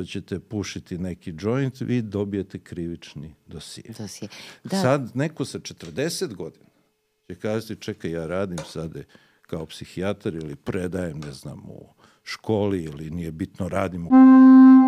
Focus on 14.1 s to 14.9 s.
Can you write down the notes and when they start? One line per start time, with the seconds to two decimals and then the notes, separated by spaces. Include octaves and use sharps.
14.11 C4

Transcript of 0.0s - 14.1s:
ćete pušiti neki joint, vi dobijete krivični dosije. Dosije. Da. Sad neko sa 40 godina će kazati, čekaj, ja radim sada kao psihijatar ili predajem, ne znam, u školi ili nije bitno, radim u